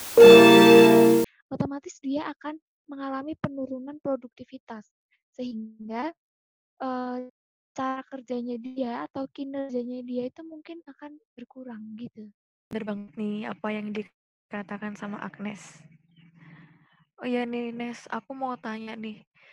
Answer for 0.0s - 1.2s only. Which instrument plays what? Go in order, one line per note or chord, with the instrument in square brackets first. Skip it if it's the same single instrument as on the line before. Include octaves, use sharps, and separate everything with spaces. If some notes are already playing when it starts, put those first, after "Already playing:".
[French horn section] C#3 A#3 E4 [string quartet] G3 A5 [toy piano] A#4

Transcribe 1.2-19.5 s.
otomatis dia akan mengalami penurunan produktivitas sehingga uh, cara kerjanya dia atau kinerjanya dia itu mungkin akan berkurang gitu. Bener banget nih apa yang dikatakan sama Agnes. Oh iya nih Nes, aku mau tanya nih,